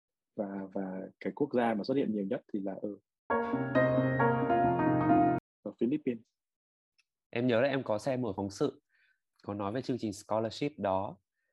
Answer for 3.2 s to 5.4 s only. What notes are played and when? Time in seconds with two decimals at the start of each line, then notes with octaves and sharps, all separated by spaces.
3.30 A#3 A#4 C#5
3.53 C3
3.75 C3 C5 D#5
3.97 C3
4.19 A#3 A#4 C#5
4.42 C3
4.50 F4
4.64 F3
4.79 D#4
4.87 C3
5.01 D#4
5.09 C3 F4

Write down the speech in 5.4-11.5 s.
ở Philippines. Em nhớ là em có xem một phóng sự có nói về chương trình scholarship đó